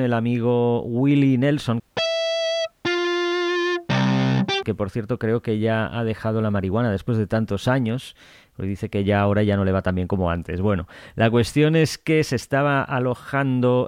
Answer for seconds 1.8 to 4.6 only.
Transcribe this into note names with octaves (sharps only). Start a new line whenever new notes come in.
E5
F4
C3 G3
G4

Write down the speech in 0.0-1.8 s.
el amigo Willie Nelson,